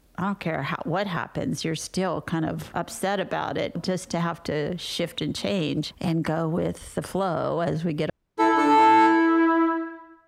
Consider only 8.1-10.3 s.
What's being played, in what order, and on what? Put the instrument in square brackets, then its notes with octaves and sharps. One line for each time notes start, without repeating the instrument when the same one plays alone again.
[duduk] E4 [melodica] A4
[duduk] D4 [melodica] A4
[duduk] E4